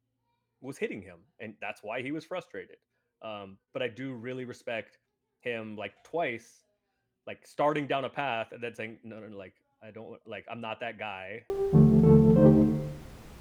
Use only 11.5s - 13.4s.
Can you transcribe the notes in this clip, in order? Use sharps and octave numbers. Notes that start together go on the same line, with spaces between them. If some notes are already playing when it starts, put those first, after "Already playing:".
Already playing: G4
D#2 D3 F3 A3
D#2 D3 F3 A3 A4
D#2 D3 A3 D#4 C5
G4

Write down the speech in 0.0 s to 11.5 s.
was hitting him, and that's why he was frustrated. Um, but I do really respect him, like twice, like starting down a path and then saying, "No, no, no like I don't like I'm not that guy.